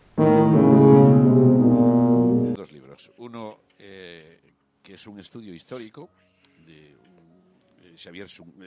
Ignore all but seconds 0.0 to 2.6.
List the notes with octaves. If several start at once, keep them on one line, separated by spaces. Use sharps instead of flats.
A2 D#3
E3
A2 C#3
G#3
B2
C4
C3 G#3
B2
A#2 D#4
B2
A#3
F#3
G#3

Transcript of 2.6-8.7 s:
dos libros. Uno eh, que es un estudio histórico de Xavier,